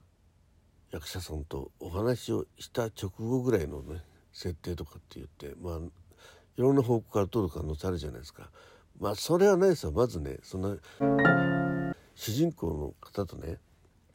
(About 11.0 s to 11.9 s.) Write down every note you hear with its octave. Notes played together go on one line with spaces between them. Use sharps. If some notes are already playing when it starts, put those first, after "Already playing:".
Already playing: C#3 A3 C#4
A#6
C#3 F3 F6 A6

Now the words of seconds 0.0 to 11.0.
役者さんとお話をした直後ぐらいのね設定とかって言ってまあいろんな方向から撮る可能性あるじゃないですか。まあそれはないですよ。まずねその